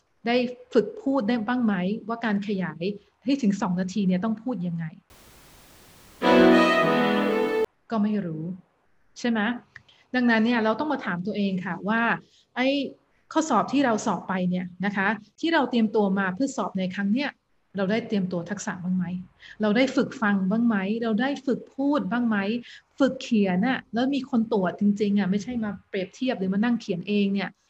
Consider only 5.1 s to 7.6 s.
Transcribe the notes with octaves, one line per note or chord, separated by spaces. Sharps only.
F#3 B3 C4 D4 E4 F#4
D#5 E5
E3 G#3 B3 D4
A4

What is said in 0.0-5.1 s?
ได้ฝึกพูดได้บ้างไหมว่าการขยายให้ถึงสองนาทีเนี่ยต้องพูดยังไง